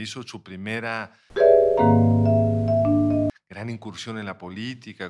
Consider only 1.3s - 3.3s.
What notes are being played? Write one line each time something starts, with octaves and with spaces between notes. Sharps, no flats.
G4 G#4 B4 C#5 D5 E5
G#2 D#3 A#3 C4 F5 A#5
E5
E5
D4
D#5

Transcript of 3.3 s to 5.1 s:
gran incursión en la política,